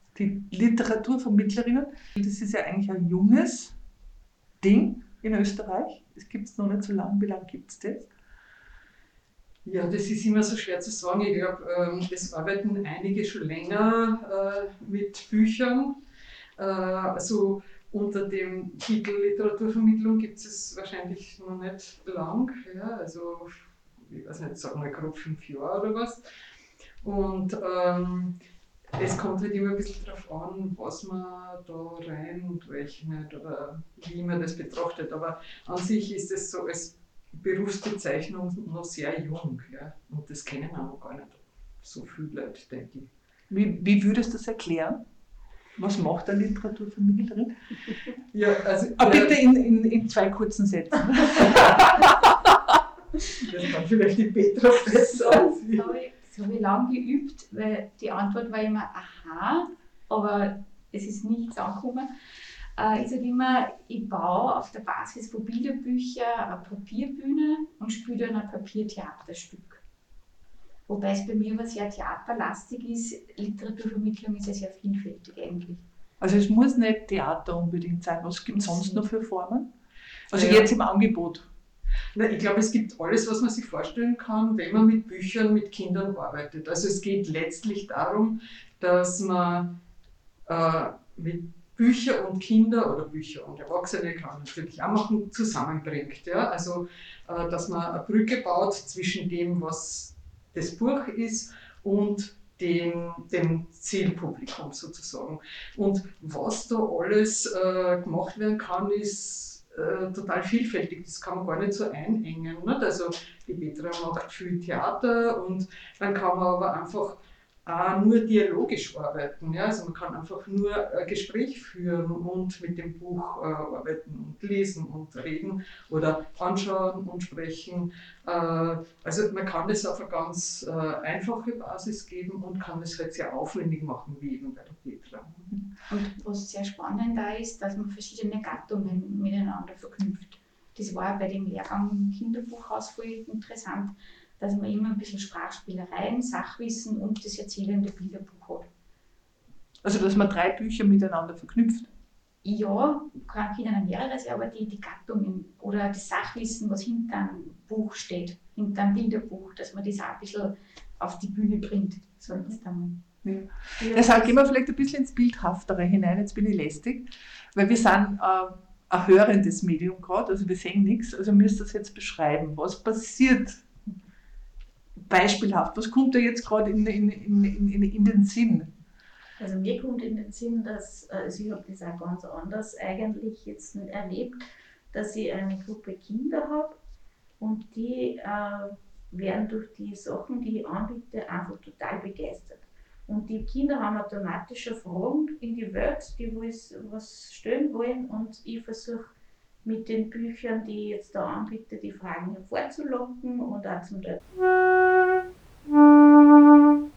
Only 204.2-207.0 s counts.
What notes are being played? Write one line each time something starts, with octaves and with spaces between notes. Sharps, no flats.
F#4
D4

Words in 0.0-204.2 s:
Die Literaturvermittlerinnen. Das ist ja eigentlich ein junges Ding in Österreich. Es gibt es noch nicht so lange. Wie lange gibt es das? Ja, das ist immer so schwer zu sagen. Ich glaube, ähm, es arbeiten einige schon länger äh, mit Büchern. Äh, also unter dem Titel Literaturvermittlung gibt es wahrscheinlich noch nicht lang. Ja, also, ich weiß nicht, sagen wir grob fünf Jahre oder was. Und ähm, es kommt halt immer ein bisschen darauf an, was man da reinrechnet oder wie man das betrachtet. Aber an sich ist es so als Berufsbezeichnung noch sehr jung. Ja? Und das kennen auch noch gar nicht so viele Leute, denke ich. Wie, wie würdest du das erklären? Was macht eine Literaturvermittlerin? Ja, also, Aber ja, bitte in, in, in zwei kurzen Sätzen. das kann vielleicht die Petra besser als ich. Habe ich, das habe ich lang geübt, weil die Antwort war immer aha, aber es ist nichts angekommen. Äh, ich sage immer, ich baue auf der Basis von Bilderbüchern eine Papierbühne und spiele dann ein Papiertheaterstück. Wobei es bei mir aber sehr theaterlastig ist. Literaturvermittlung ist ja sehr vielfältig eigentlich. Also es muss nicht Theater unbedingt sein. Was gibt es sonst noch für Formen? Also Ja. jetzt im Angebot. Na, ich glaube, es gibt alles, was man sich vorstellen kann, wenn man mit Büchern mit Kindern arbeitet. Also es geht letztlich darum, dass man äh, mit Bücher und Kinder oder Bücher und Erwachsene kann man natürlich auch machen, zusammenbringt. Ja? Also äh, dass man eine Brücke baut zwischen dem, was das Buch ist und dem, dem Zielpublikum sozusagen. Und was da alles äh, gemacht werden kann, ist äh, total vielfältig. Das kann man gar nicht so einengen. Nicht? Also die Petra macht viel Theater und dann kann man aber einfach auch nur dialogisch arbeiten. Ja? Also man kann einfach nur ein Gespräch führen und mit dem Buch äh, arbeiten und lesen und reden oder anschauen und sprechen. Äh, also man kann das auf eine ganz äh, einfache Basis geben und kann es halt sehr aufwendig machen, wie eben bei der Petra. Und was sehr spannend da ist, dass man verschiedene Gattungen miteinander verknüpft. Das war bei dem Lehrgang Kinderbuchhaus voll interessant, dass man immer ein bisschen Sprachspielereien, Sachwissen und das erzählende Bilderbuch hat. Also, dass man drei Bücher miteinander verknüpft. Ja, kann können mehrere sein, aber die, die Gattungen oder das Sachwissen, was hinter einem Buch steht, hinter einem Bilderbuch, dass man das auch ein bisschen auf die Bühne bringt, so jetzt einmal. Ja. Deshalb gehen wir vielleicht ein bisschen ins Bildhaftere hinein, jetzt bin ich lästig, weil wir sind äh, ein hörendes Medium gerade, also wir sehen nichts, also müsst das jetzt beschreiben. Was passiert beispielhaft? Was kommt da jetzt gerade in, in, in, in, den Sinn? Also mir kommt in den Sinn, dass, äh, also ich habe das auch ganz anders eigentlich jetzt erlebt, dass ich eine Gruppe Kinder habe und die äh, werden durch die Sachen, die ich anbiete, einfach total begeistert. Und die Kinder haben automatisch schon Fragen in die Welt, die was stellen wollen und ich versuche mit den Büchern, die ich jetzt da anbiete, die Fragen hervorzulocken und auch zum Teil